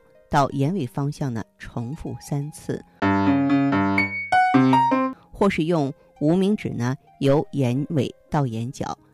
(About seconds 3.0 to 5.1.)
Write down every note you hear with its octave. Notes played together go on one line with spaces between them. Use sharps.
G2
C#3
C#3
G2
C#7
F#5
C3
A#5
C4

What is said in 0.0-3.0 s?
到眼尾方向呢，重复三次，